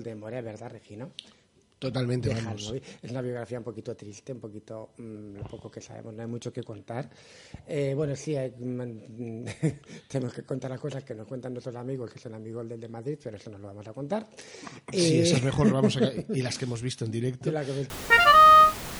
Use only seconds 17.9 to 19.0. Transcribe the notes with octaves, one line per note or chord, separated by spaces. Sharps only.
A#4
F5
D5
D#5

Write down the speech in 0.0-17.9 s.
de memoria, ¿verdad, Regino? Totalmente, vamos. móvil. Es una biografía un poquito triste, un poquito mm, lo poco que sabemos, no hay mucho que contar. Eh, bueno, sí, hay- mm, tenemos que contar las cosas que nos cuentan nuestros amigos, que son amigos del de Madrid, pero eso no lo vamos a contar. Sí, Eh, esas mejor vamos a... Y las que hemos visto en directo. de la que ves